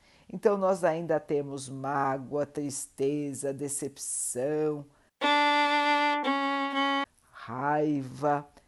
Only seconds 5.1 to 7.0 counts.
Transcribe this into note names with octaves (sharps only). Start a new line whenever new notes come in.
D4
C#4
C#4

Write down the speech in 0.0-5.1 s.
Então, nós ainda temos mágoa, tristeza, decepção,